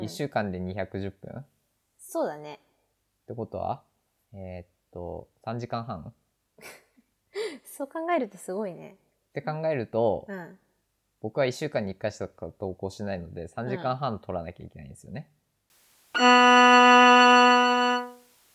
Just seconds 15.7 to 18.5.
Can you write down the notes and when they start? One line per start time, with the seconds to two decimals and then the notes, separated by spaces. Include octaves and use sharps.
16.16 B3 F#6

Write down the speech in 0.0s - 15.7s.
1週間で210分っ そうだね。てことは、えーっと、3時間半？っそう考えるとすごいね。て考えると、うん。僕は1週間に1回しか投稿しないので、3時間半取らなきゃいけないんですよね。